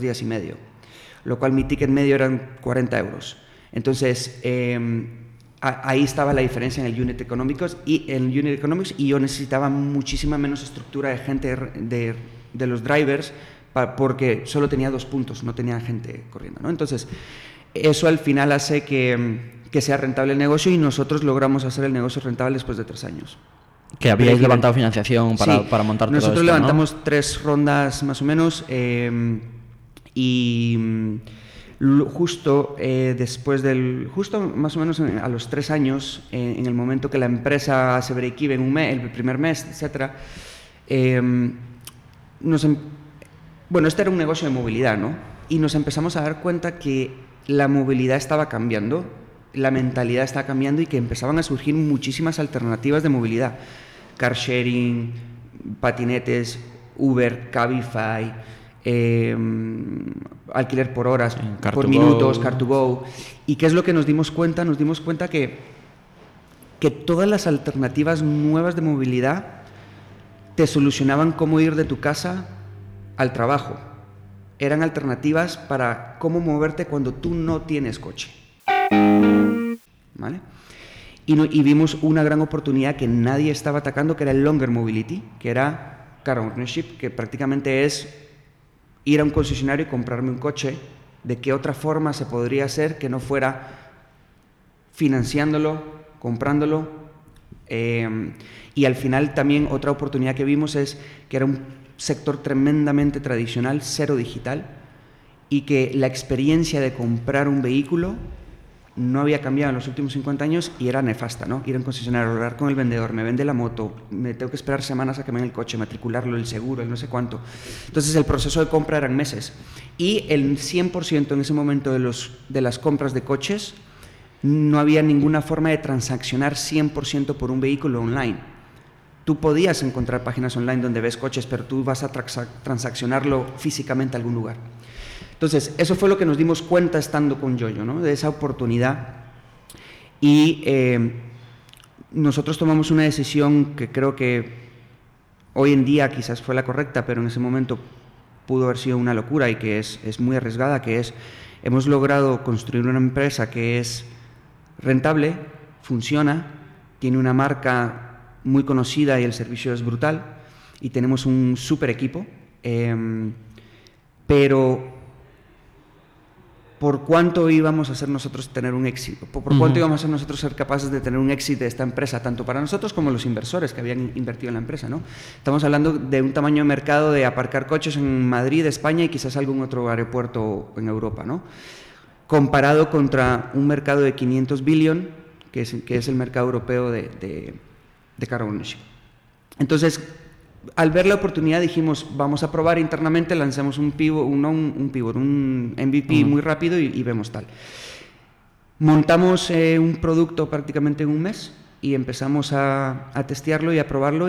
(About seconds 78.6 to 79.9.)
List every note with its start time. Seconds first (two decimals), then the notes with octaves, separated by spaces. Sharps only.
78.68 G4 F#5 G5
78.91 G#2 D#5 G5
79.20 A#3 A#4